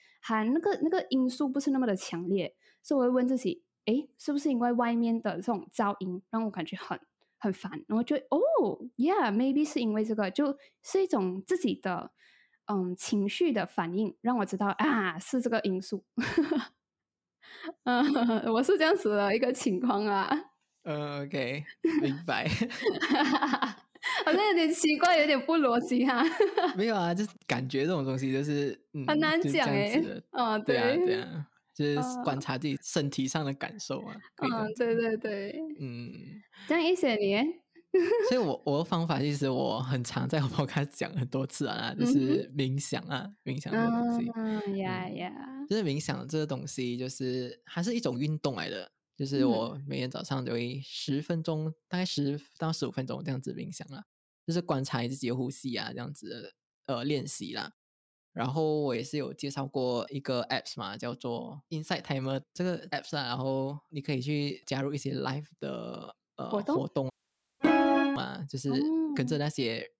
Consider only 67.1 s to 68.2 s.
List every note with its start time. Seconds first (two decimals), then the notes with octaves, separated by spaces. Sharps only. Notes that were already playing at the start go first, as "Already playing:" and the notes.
67.64 C#4 D#4 E4 E5 G#5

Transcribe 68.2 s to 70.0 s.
啊，就是跟着那些。